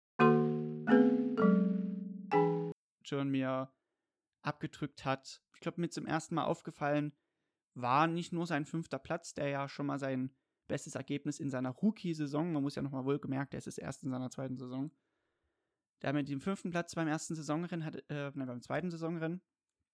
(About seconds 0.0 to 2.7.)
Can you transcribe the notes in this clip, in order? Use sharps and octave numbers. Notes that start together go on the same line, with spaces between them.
D#3 A#3 F#4 A4 C6
A3 B3 C4 G#4 B4
F#3 G#3 A4
E3 D4 G#4 G5 G#5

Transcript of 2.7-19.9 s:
John mir abgedrückt hat. Ich glaube, mir zum ersten Mal aufgefallen war nicht nur sein fünfter Platz, der ja schon mal sein bestes Ergebnis in seiner Rookie-Saison, man muss ja nochmal wohl gemerkt, er ist erst in seiner zweiten Saison. Der mit dem fünften Platz beim ersten Saisonrennen, hat, äh, nein, beim zweiten Saisonrennen,